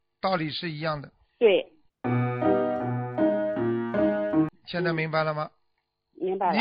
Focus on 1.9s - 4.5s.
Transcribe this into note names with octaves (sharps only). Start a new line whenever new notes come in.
B2
G3 B3 D#4
B2
G#3 D#4
A#2
G#3 D#4
D#3